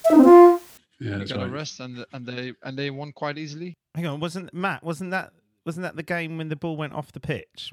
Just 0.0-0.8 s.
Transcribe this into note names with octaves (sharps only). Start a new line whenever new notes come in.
E5
D#4
C4
F4